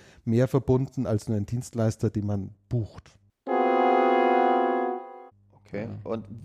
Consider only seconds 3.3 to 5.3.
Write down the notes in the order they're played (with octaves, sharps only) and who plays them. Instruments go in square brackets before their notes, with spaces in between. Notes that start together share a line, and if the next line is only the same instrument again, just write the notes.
[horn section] B3 C4 F4 F#4 G#4